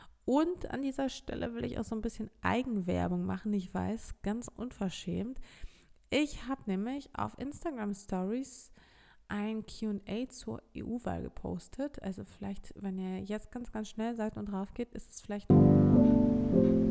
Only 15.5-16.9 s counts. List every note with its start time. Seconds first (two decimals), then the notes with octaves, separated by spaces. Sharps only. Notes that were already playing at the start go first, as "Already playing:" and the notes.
Already playing: G2 D3 F3 B3
15.91 B2 A3 D4
16.51 A2 F3 C4 G4 C5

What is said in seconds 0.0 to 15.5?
Und an dieser Stelle will ich auch so ein bisschen Eigenwerbung machen. Ich weiß, ganz unverschämt. Ich habe nämlich auf Instagram Stories ein QA zur EU-Wahl gepostet. Also vielleicht, wenn ihr jetzt ganz, ganz schnell seid und drauf geht, ist es vielleicht